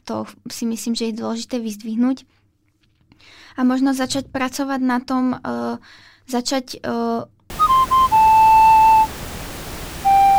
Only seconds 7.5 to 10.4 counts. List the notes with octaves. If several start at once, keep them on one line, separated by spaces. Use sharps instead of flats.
D#6
C6
C6
A5
G5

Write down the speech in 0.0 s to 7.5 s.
To si myslím, že je dôležité vyzdvihnúť. A možno začať pracovať na tom, uh, začať uh,